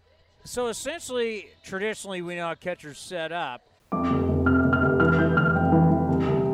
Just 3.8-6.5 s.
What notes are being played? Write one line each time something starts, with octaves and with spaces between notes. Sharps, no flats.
F2 D6
F1
F1
C3 F6
F1
F6
F1
E3 F6
E3 G6
F1 F6
F2 G5
E3
E3
C2
C2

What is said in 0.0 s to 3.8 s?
so essentially, traditionally, we know how catchers set up.